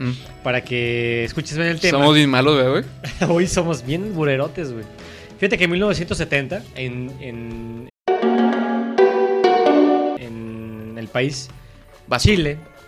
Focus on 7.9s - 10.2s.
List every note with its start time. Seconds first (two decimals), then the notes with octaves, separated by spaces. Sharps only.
8.08 F#4 A#4
8.22 A#3 C#4
8.38 A#3 C#4
8.53 A#3 C#4
8.98 G4 B4
9.44 F#4 A#4
9.66 D4 F#4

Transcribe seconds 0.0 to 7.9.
Mm. para que escuches bien el tema. Somos bien malos, ¿verdad, güey. Hoy somos bien burerotes, güey. Fíjate que en 1970 en, en,